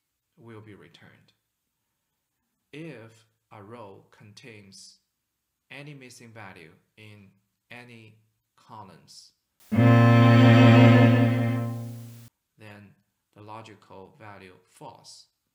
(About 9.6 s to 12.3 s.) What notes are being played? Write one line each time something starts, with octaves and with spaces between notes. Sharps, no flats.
A#2 C4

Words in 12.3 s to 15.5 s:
then the logical value false